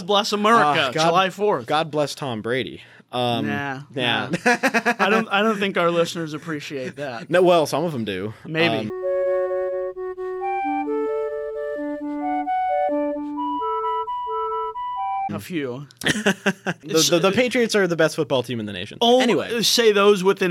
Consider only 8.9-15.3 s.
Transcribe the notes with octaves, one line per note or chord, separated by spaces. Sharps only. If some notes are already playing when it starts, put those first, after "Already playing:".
Already playing: F#4
C#5
F#4
C#5
F#4
F#4
F#4
G5
D4
A4
D5
A4
D5
D4
D4
F#5
F#5
D5
D4
D4
B5
A4
B5
B5
A4
B5
B5
G5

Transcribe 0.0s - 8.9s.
God bless America. Ah, God- July Fourth. God bless Tom Brady. Um, Nah, nah. nah. I don't. I don't think our listeners appreciate that. no, well, some of them do. Maybe